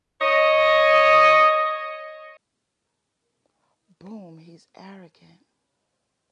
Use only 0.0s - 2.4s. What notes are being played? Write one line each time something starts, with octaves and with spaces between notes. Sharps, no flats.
C#5 D#5